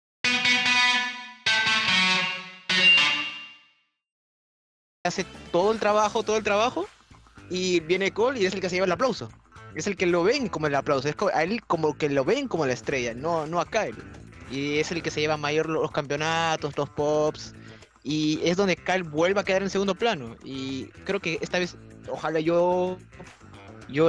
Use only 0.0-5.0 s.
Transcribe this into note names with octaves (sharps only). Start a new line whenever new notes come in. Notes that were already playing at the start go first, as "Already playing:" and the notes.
B3
B3
B3
A3
A3
F#3
F#3
D3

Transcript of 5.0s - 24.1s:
hace todo el trabajo, todo el trabajo, y viene Cole y es el que se lleva el aplauso. Es el que lo ven como el aplauso. Es a él como que lo ven como la estrella, no, no a Kyle. Y es el que se lleva mayor lo- los campeonatos, los pops. Y es donde Kyle vuelve a quedar en segundo plano. Y creo que esta vez, ojalá yo yo